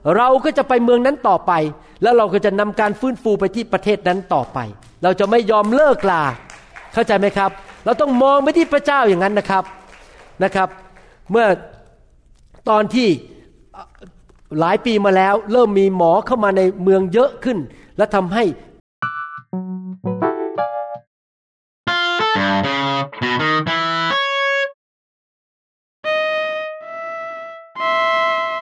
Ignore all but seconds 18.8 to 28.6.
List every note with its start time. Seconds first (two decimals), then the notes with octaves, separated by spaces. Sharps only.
19.02 D6 E6 F#6
19.53 F#3
20.04 A2 F#3 B4
20.22 E4 F#4 G4 A4
20.58 D5 F5 G#5
21.88 F4
22.20 A4
22.35 G2
22.64 C#3
23.22 B2
23.39 D#3
23.67 E3
24.11 C#5
26.05 D#5
26.84 E5
27.78 E5 C6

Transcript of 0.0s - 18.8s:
เราก็จะไปเมืองนั้นต่อไปแล้วเราก็จะนำการฟื้นฟูไปที่ประเทศนั้นต่อไปเราจะไม่ยอมเลิกลาเข้าใจไหมครับเราต้องมองไปที่พระเจ้าอย่างนั้นนะครับนะครับเมื่อตอนที่หลายปีมาแล้ว เริ่มมีหมอเข้ามาในเมืองเยอะขึ้นและทำให้